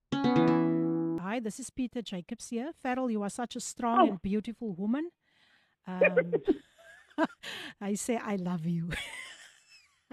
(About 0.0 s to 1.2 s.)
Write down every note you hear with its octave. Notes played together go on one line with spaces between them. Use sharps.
C#4
B3
E3
E4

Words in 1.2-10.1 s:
Hi, this is Peter Jacobs here. Farrell, you are such a strong Oh. and beautiful woman. Um I say I love you.